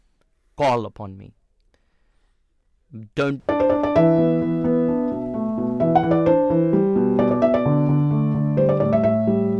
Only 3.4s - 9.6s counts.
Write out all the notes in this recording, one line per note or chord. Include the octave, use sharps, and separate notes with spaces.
D4 D5
C5
D4 D5
D5
E3 E5
B3
E3
B3
D4
B2
A3
B2
E3 E5
F#5
E3
D5
D4 C5
E3
G3
B2
B2 D5
D5
B2 E5
D5
D3
D3
A3
D3
G3 C5
D5
A2 D5
E5
A2 E5
G3